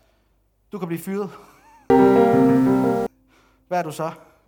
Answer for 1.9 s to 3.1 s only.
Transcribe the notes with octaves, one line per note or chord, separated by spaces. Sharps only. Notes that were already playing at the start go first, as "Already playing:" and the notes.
Already playing: C3 G4 A#4
G3
A#3
C3
C3
G3
A#3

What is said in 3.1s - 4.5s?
Hvad er du så?